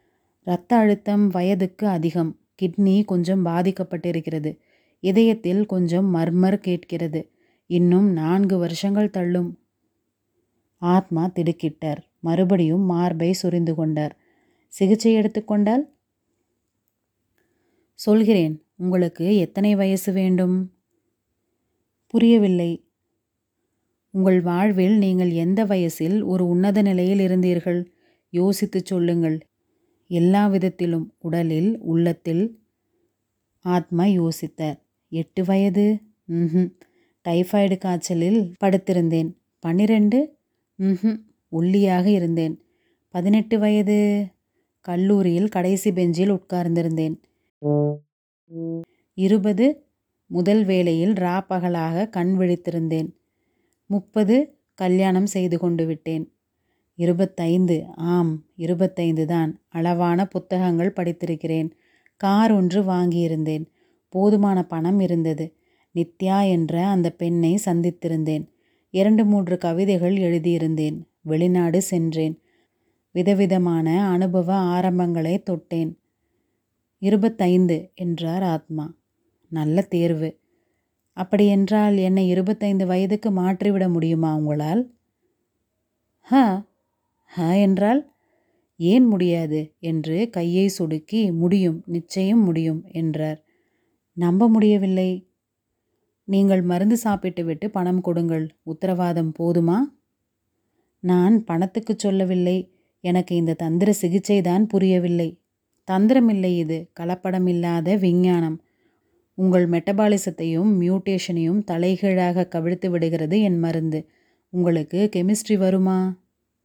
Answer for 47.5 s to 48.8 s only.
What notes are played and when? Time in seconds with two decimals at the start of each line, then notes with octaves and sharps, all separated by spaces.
47.63 D3
48.51 E3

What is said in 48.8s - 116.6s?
இருபது முதல் வேளையில் ரா பகலாக கண் விழித்திருந்தேன். முப்பது கல்யாணம் செய்து கொண்டு விட்டேன். இருபத்தைந்து ஆம் இருபத்தைந்து தான் அளவான புத்தகங்கள் படித்திருக்கிறேன். கார் ஒன்று வாங்கியிருந்தேன். போதுமான பணம் இருந்தது. நித்யா என்ற அந்த பெண்ணை சந்தித்திருந்தேன். இரண்டு மூன்று கவிதைகள் எழுதியிருந்தேன். வெளிநாடு சென்றேன். விதவிதமான அனுபவ ஆரம்பங்களை தொட்டேன். இருபத்தைந்து என்றார் ஆத்மா. நல்ல தேர்வு. அப்படியென்றால் என்னை இருபத்தைந்து வயதுக்கு மாற்றிவிட முடியுமா உங்களால்? ஹ ஹ என்றால் ஏன் முடியாது என்று கையை சுடுக்கி முடியும் நிச்சயம் முடியும் என்றார். நம்ப முடியவில்லை. நீங்கள் மருந்து சாப்பிட்டுவிட்டு பணம் கொடுங்கள். உத்தரவாதம் போதுமா? நான் பணத்துக்கு சொல்லவில்லை. எனக்கு இந்த தந்திர சிகிச்சை தான் புரியவில்லை. தந்திரமில்லை இது. கலப்படமில்லாத விஞ்ஞானம். உங்கள் மெட்டபாலிசத்தையும் மியூட்டேஷனையும் தலைகீழாக கவிழ்த்து விடுகிறது என் மருந்து. உங்களுக்கு கெமிஸ்ட்ரி வருமா?